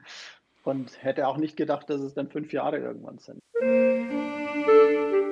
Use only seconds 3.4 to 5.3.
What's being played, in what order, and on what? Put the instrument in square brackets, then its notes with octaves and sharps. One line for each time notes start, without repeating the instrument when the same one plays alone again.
[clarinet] A#4
[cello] A#3 [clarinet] C5
[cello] D4
[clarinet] A4
G4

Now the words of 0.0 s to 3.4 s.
und hätte auch nicht gedacht, dass es dann fünf Jahre irgendwann sind.